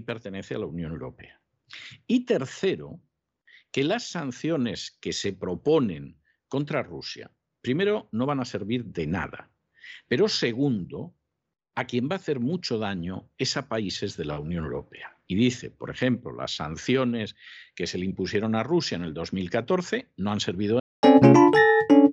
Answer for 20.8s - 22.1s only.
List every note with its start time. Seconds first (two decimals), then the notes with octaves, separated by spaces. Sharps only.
21.03 C4 C#4 A4 D5 G#5
21.22 C3 A3 C#4 F4 G#4
21.34 D4 F4 A5 B5
21.53 A4 G#5 A6 A#6
21.90 C#4 D4 A4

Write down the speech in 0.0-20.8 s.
pertenece a la Unión Europea. Y tercero, que las sanciones que se proponen contra Rusia, primero, no van a servir de nada, pero segundo, a quien va a hacer mucho daño es a países de la Unión Europea. Y dice, por ejemplo, las sanciones que se le impusieron a Rusia en el 2014 no han servido